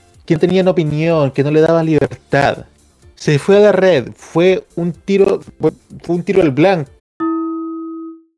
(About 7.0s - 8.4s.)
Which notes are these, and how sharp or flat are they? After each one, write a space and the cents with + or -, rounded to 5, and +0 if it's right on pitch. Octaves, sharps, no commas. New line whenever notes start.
E4 -15 D#6 +25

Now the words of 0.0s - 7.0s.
que no tenían opinión, que no le daban libertad. Se fue a la red, fue un tiro, fue un tiro al blanco.